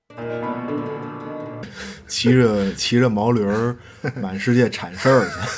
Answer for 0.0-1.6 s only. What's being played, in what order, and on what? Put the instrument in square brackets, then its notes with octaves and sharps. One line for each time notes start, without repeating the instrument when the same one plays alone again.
[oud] D4
[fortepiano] A#2 [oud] D#3 D#4
[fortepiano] B2 [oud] D3 D4
[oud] A#2 A#3 [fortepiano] D3
[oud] F3
F#2 F#3
F2 F3
D#2 D#3
B2
A#2